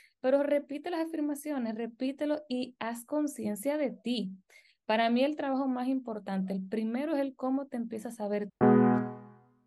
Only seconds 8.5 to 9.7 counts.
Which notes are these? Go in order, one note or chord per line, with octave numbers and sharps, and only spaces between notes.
B2 G#3 B3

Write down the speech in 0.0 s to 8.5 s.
Pero repite las afirmaciones, repítelo y haz conciencia de ti. Para mí el trabajo más importante, el primero es el cómo te empiezas a ver